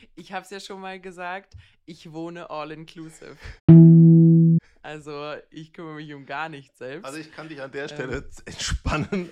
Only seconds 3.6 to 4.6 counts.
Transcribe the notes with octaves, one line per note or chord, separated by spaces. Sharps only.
E3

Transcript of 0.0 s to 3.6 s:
ich habe es ja schon mal gesagt, ich wohne all inclusive.